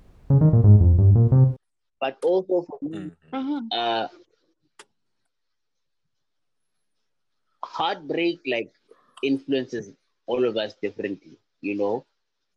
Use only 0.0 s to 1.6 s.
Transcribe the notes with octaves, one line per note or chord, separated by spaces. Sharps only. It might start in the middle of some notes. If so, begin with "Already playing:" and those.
C#3
D#3
A#2
G#2
F2
G2
A#2
C3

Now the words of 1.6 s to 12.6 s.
But also for me, Mhm. Mhm. uh, heartbreak like influences all of us differently, you know.